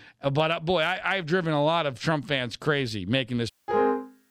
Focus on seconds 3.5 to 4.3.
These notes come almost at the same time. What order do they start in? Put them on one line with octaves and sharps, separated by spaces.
G#4 A#4 G#3 C4